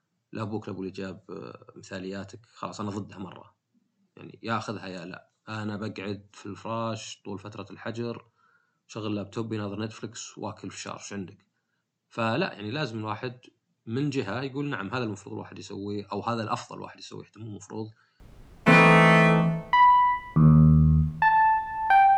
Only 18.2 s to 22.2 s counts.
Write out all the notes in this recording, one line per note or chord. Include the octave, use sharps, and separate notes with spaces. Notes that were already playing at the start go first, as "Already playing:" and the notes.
E3 A3 C4 D#4
B5
D#2
A5
G5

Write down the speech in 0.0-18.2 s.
لا أبوك لا أبو جاب مثالياتك خلاص أنا ضدها مرة. يعني ياخذها يا لا. أنا بقعد في الفراش طول فترة الحجر شغل لابتوبي ناظر نتفلكس واكل فشار إيش عندك. فلا يعني لازم الواحد من جهة يقول نعم هذا المفروض الواحد يسويه أو هذا الأفضل الواحد يسويه مو المفروض